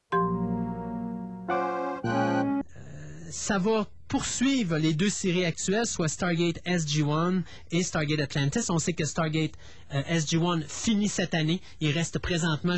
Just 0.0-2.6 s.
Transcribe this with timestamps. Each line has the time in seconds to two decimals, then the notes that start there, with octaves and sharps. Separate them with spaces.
0.12 A#1 F3 F#3 A#3 G4 C6
1.49 C#4 F4 C5 F#5 D6
2.04 A#2 F3 G#3 C#4 G5 F#6